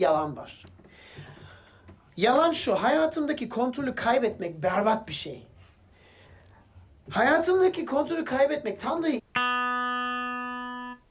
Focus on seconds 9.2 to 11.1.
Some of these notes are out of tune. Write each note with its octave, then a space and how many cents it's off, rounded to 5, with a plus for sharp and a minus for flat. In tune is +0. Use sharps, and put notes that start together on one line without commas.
B3 +5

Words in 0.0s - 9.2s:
yalan var. Yalan şu, hayatımdaki kontrolü kaybetmek berbat bir şey. Hayatımdaki kontrolü kaybetmek, Tanrı'ya